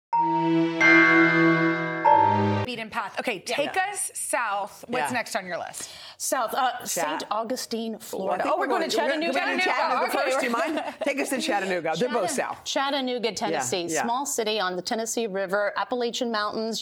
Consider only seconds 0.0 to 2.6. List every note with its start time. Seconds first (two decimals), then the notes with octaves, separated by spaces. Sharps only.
0.13 E3 E4 A#5
0.81 B2 G6 C7
2.05 G#2 D#4 G4 D5 A5 A#5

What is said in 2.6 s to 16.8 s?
beaten path. Okay, take us south. What's Yeah. next on your list? south, uh, St. Augustine, Florida. think Oh, we're going to Chattanooga. We're going to Chattanooga Okay, first. Do you mind? Take us to Chattanooga. They're both south. Chattanooga Tennessee, Yeah, yeah. small city on the Tennessee River, Appalachian Mountains.